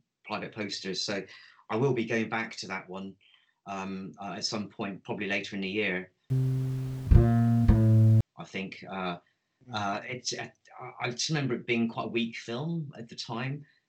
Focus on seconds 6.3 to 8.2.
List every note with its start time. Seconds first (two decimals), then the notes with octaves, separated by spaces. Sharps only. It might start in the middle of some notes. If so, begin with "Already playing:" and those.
Already playing: C3
7.11 A2
7.15 A#2
7.68 A2